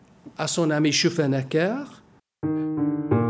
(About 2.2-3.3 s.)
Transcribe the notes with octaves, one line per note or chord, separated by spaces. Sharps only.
D#3
D3
A#2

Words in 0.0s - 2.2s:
à son ami Schufenecker